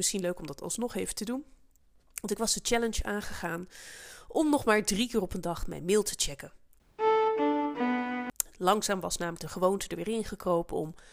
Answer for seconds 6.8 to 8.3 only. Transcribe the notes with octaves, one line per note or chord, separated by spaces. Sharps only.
A4
D4
B3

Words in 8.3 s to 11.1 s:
Langzaam was namelijk de gewoonte er weer ingekropen om